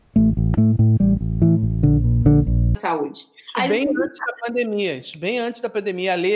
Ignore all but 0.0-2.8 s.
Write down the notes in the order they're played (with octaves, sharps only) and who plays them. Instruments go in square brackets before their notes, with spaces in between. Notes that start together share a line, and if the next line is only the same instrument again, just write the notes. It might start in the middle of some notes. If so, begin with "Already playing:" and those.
[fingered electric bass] A1 A3
A1
A2 A3
A2
A1 G3
A1
A2 E3
A1
A#1 D3
A#2
A#1 D3
A#1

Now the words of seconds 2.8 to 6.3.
saúde. Isso Aí bem ele... antes da pandemia, isso bem antes da pandemia, a lei